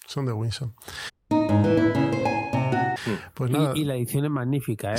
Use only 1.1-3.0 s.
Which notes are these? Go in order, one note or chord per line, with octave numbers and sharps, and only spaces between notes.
D#4
G#2
E3
E4
C#3
C5
G#5
C3
F#4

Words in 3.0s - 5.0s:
Pues nada, Y, y la edición es magnífica, ¿eh?